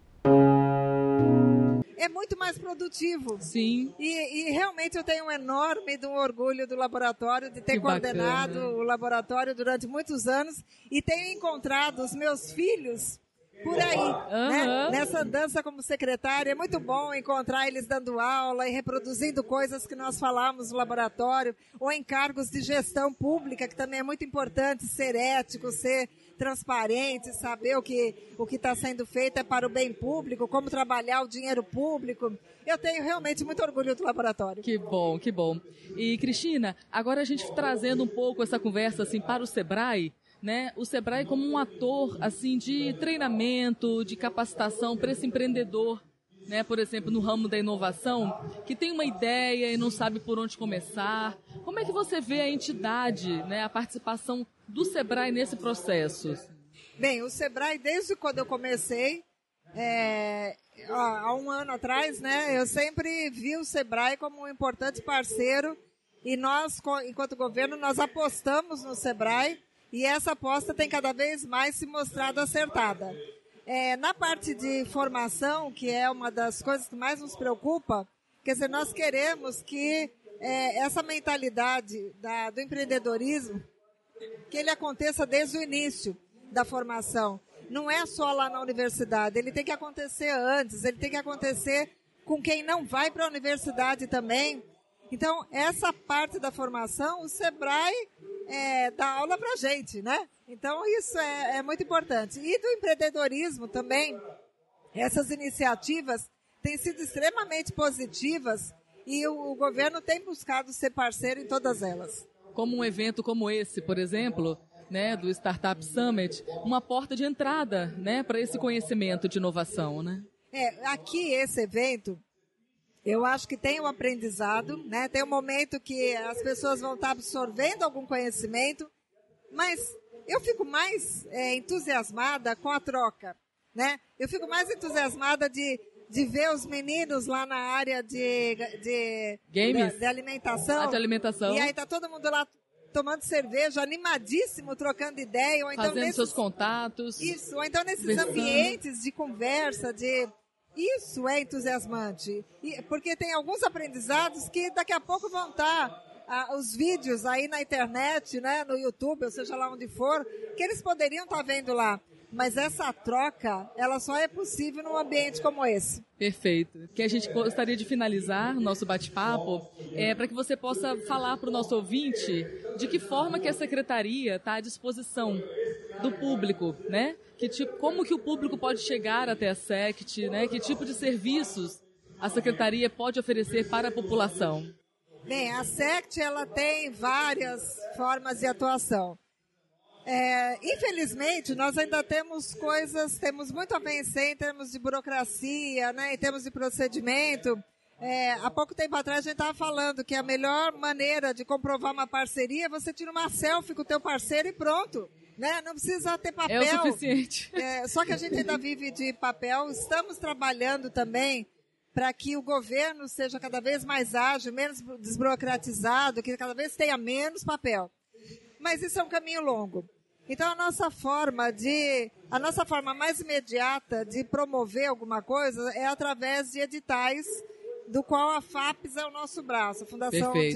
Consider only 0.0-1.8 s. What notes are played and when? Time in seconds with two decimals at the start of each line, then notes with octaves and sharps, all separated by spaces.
0.25 C#3 G#4
1.19 B2 D#4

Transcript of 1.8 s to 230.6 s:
é muito mais produtivo. Sim. E, e, realmente eu tenho um enorme um orgulho do laboratório, de ter Que coordenado bacana. o laboratório durante muitos anos e tenho encontrado os meus filhos por aí, né? Aham. Nessa dança como secretária, é muito bom encontrar eles dando aula e reproduzindo coisas que nós falamos no laboratório, ou em cargos de gestão pública, que também é muito importante ser ético, ser transparente, saber o que o que está sendo feito é para o bem público, como trabalhar o dinheiro público. Eu tenho realmente muito orgulho do laboratório. Que bom, que bom. E Cristina, agora a gente trazendo um pouco essa conversa assim para o Sebrae, né? O Sebrae como um ator assim de treinamento, de capacitação para esse empreendedor, né? Por exemplo, no ramo da inovação, que tem uma ideia e não sabe por onde começar. Como é que você vê a entidade, né? A participação do Sebrae nesse processo? Bem, o Sebrae, desde quando eu comecei, é, há um ano atrás, né, eu sempre vi o Sebrae como um importante parceiro e nós, enquanto governo, nós apostamos no Sebrae e essa aposta tem cada vez mais se mostrado acertada. É, na parte de formação, que é uma das coisas que mais nos preocupa, quer dizer, nós queremos que é, essa mentalidade da- do empreendedorismo que ele aconteça desde o início da formação. Não é só lá na universidade, ele tem que acontecer antes, ele tem que acontecer com quem não vai para a universidade também. Então, essa parte da formação, o Sebrae é, dá aula para gente, né? Então, isso é, é muito importante. E do empreendedorismo também, essas iniciativas têm sido extremamente positivas e o, o governo tem buscado ser parceiro em todas elas. como um evento como esse, por exemplo, né, do Startup Summit, uma porta de entrada, né, para esse conhecimento de inovação, né? É, aqui esse evento, eu acho que tem um aprendizado, né? Tem um momento que as pessoas vão estar absorvendo algum conhecimento, mas eu fico mais é, entusiasmada com a troca, né? Eu fico mais entusiasmada de, de ver os meninos lá na área de, de, Games? de, de alimentação. Ah, de alimentação. E aí tá todo mundo lá tomando cerveja, animadíssimo, trocando ideia, ou então Fazendo nesses- seus contatos. isso, ou então nesses ambientes de conversa, de. Isso é entusiasmante. Porque tem alguns aprendizados que daqui a pouco vão estar. ah, os vídeos aí na internet, né, no YouTube, ou seja lá onde for, que eles poderiam estar vendo lá. Mas essa troca, ela só é possível num ambiente como esse. Perfeito. Que a gente gostaria de finalizar nosso bate-papo é para que você possa falar para o nosso ouvinte de que forma que a secretaria está à disposição do público, né? Que tipo, como que o público pode chegar até a SECT, né? Que tipo de serviços a secretaria pode oferecer para a população? Bem, a SECT ela tem várias formas de atuação. É, infelizmente, nós ainda temos coisas, temos muito a vencer em termos de burocracia, né, em termos de procedimento. É, há pouco tempo atrás a gente estava falando que a melhor maneira de comprovar uma parceria é você tira uma selfie com o teu parceiro e pronto. Né? Não precisa ter papel. É o suficiente. É, só que a gente ainda vive de papel. Estamos trabalhando também para que o governo seja cada vez mais ágil, menos desburocratizado, que cada vez tenha menos papel. Mas isso é um caminho longo. Então a nossa forma de, a nossa forma mais imediata de promover alguma coisa é através de editais, do qual a FAPES é o nosso braço, a Fundação Perfeito.